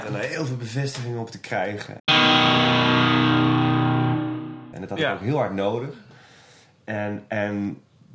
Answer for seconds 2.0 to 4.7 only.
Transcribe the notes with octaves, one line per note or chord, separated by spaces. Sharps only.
B2 D#3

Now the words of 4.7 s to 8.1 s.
En dat had ik ook heel hard nodig. En, en